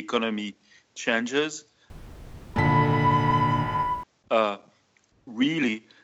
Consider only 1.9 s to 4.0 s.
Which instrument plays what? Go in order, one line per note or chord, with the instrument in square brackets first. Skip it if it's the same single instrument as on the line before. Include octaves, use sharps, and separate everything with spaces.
[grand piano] G#1 A4 B6 [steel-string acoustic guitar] A#2 D3 D4 [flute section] B5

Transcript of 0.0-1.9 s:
economy changes.